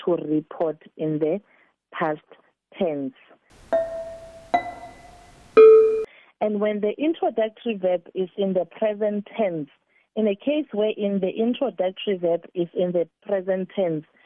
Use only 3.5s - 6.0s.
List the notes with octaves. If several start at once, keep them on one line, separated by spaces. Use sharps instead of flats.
E5
F5
A4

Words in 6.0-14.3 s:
And when the introductory verb is in the present tense, in a case where in the introductory verb is in the present tense,